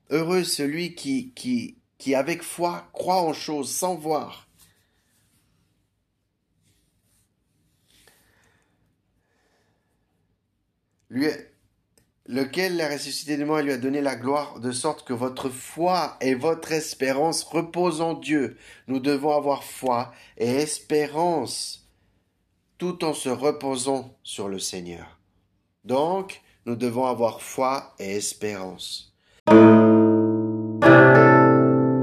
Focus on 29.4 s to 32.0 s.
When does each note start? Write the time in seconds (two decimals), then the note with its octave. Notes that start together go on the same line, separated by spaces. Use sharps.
29.47 A2 D#4
30.82 C3 E3 C#4 D4
31.15 A4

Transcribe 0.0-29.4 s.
Heureux celui qui avec foi croit en choses sans voir. Lui, lequel l'a ressuscité de moi lui a donné la gloire, de sorte que votre foi et votre espérance reposent en Dieu. Nous devons avoir foi et espérance tout en se reposant sur le Seigneur. Donc, nous devons avoir foi et espérance.